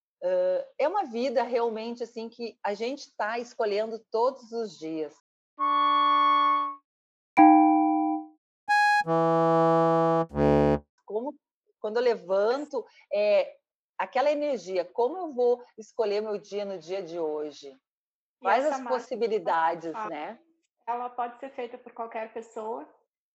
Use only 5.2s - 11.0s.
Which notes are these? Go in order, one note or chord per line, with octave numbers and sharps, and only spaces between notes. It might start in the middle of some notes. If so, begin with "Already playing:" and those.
D4 C#6
D#4 F5 G5 B5 D7
G#5
E3
D2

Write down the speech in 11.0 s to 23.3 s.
Como quando eu levanto, é aquela energia, como eu vou escolher meu dia no dia de hoje? Quais as possibilidades, né? Ela pode ser feita por qualquer pessoa?